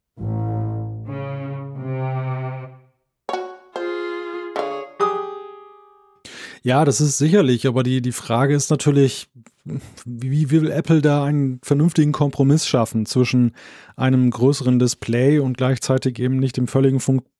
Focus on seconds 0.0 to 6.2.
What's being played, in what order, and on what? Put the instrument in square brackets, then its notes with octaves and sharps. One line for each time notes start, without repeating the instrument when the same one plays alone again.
[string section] A1
C#3
C3
[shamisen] F#4 C#5
[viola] F4 G#4 [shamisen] C5
[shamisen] D3 F5 [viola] G#4 C#5
[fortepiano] G4 G#4 D#6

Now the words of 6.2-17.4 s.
Ja, das ist sicherlich, aber die, die Frage ist natürlich, wie will Apple da einen vernünftigen Kompromiss schaffen zwischen einem größeren Display und gleichzeitig eben nicht dem völligen Fun